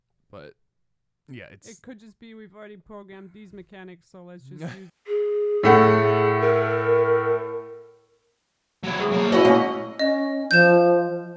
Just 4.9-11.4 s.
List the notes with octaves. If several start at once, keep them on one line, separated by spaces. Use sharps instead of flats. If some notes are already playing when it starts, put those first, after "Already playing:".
G#4
A2 A3 F#5
A#4
F#3 E4
G#4
F#3 A#3 A5
C#4 E4 F#4 D#5
A#3 C#4
C#4 D#5
F3 G6 E7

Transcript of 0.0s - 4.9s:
but yeah, it's It could just be we've already programmed these mechanics, so let's just use